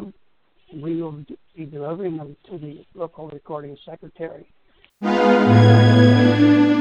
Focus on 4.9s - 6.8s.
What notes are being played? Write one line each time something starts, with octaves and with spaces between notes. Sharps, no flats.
G#3 B3 D#4 F4 B4 F5
A2 B3 G#6
D4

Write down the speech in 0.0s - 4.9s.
them. We will be delivering them to the local recording secretary